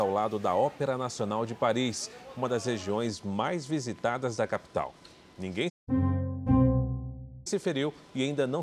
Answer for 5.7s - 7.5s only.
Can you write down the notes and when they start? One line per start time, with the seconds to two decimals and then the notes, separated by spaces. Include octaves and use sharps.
5.89 F#2 C#3 C4
6.47 C2 B2 C4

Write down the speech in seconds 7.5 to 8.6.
se feriu e ainda não